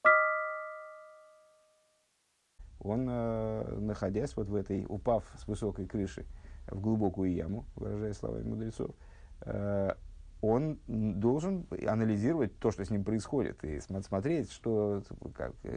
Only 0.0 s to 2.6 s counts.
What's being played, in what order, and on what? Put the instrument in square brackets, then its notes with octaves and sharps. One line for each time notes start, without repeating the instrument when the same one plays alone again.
[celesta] D#5 D6 D#6 F6 B6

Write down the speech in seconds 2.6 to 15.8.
он, находясь вот в этой, упав с высокой крыши в глубокую яму, выражая словами мудрецов, он должен анализировать то, что с ним происходит, и смотреть, что, как,